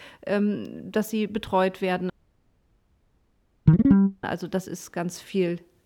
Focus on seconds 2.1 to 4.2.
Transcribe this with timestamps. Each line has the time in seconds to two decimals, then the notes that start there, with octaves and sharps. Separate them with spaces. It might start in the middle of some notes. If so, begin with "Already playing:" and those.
3.67 D#3
3.73 F3
3.79 A3
3.85 C#4
3.90 G3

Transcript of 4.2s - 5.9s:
Also das ist ganz viel